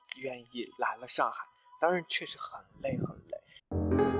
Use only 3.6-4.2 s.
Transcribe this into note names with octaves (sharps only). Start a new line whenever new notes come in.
F1
C3
G#4